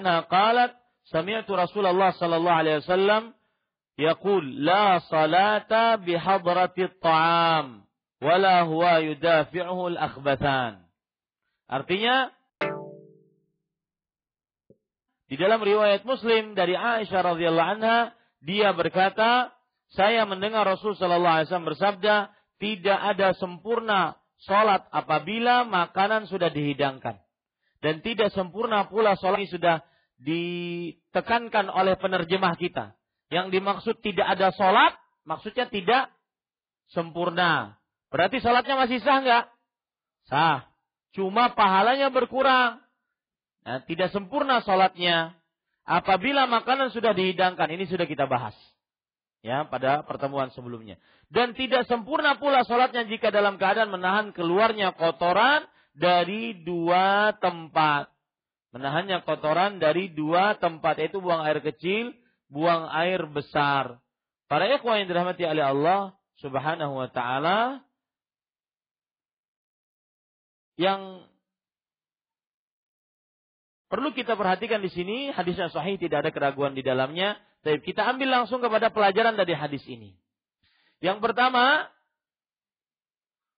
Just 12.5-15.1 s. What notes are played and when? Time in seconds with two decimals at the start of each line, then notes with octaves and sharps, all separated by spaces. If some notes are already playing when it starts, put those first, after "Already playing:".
12.61 D3 E3 G3 D4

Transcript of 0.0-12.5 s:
anha qalat sami'tu Rasulullah sallallahu alaihi wasallam yaqul la salata bi hadrati ta'am wala huwa yudafi'uhu al-akhbathan. Artinya